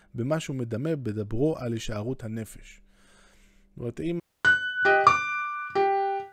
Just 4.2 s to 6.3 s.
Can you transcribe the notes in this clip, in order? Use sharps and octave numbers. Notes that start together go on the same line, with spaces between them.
F#6
G4 D#5
D6
G4